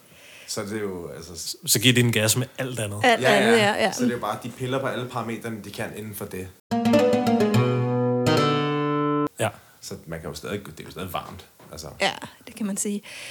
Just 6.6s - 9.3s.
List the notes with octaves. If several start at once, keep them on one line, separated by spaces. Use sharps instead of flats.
A#3
A#3
D4
B3
B3
A#3
G#3
B2
D#3
D3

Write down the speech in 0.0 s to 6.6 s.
så er det jo, altså... Så giver det en gas med alt andet. Alt Ja, andet, ja, ja, ja. Så det er jo bare, de piller på alle parametrene, de kan inden for det.